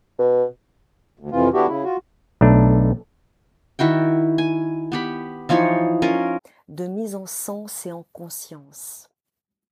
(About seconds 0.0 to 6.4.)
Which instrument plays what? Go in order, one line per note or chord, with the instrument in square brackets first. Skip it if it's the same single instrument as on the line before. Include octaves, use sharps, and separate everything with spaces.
[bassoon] B2
[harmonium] D2
F2 C3 E3 F4
D3 B3 D4 E4 F#4 G4
C#3 E4
F4 F#4
[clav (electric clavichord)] B1 A3 D4
[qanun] D#3 E4 F#4 G5
G#5
B3 G4 B5
E3 F3 D#4 C#5
C#4 F4 A#4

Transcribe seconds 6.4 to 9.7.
de mise en sens et en conscience.